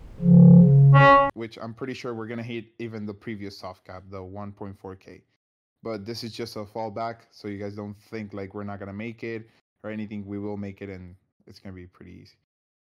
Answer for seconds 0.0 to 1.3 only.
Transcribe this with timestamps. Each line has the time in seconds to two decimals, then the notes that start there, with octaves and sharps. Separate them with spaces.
0.20 C#3 F3
0.57 C#3
0.94 C#4